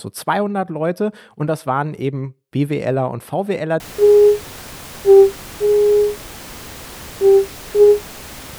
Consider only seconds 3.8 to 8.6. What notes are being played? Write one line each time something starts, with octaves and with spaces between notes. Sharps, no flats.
G#4
G4
G#4
G4
G#4